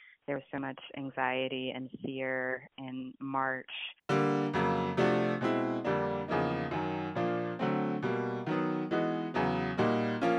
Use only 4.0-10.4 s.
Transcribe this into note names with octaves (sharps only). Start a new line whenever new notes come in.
D3 G3 A#3
F2 C#3 F#3 A#3
C3 F3 A3 D4 F#4
B2 G#3 C4 E4
F2 D3 G3 A#3 D4
E2 C#3 F3 A#3 D#4
F#2 D#3 F#3
A#2 F3 A#3 D4 F4
D3 F#3 A3 C4
B2 G3 A#3
D#3 F#3 B3
E3 G#3 B3 D#4 F#4
E2 C#3 F#3 B3
A#2 G3 A#3 D#4 F#4
F3 A#3 C#4 F4